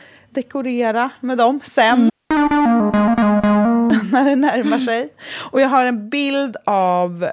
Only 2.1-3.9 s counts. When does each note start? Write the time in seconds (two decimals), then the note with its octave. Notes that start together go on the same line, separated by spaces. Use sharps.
2.31 D#4
2.37 D4
2.51 D4
2.65 A#3
2.80 G#3
2.94 G#3
3.08 A#3
3.18 A#3
3.22 G#3
3.44 G#3
3.65 A#3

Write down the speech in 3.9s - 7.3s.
mm. när det närmar sig. Och jag har en bild av,